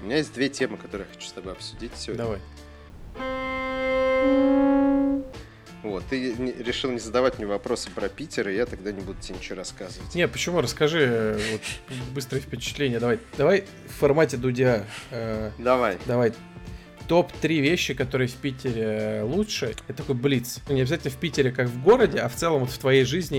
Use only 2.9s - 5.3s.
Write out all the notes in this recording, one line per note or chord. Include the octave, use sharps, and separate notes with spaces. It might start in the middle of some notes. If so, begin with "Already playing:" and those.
C4 C5
C#4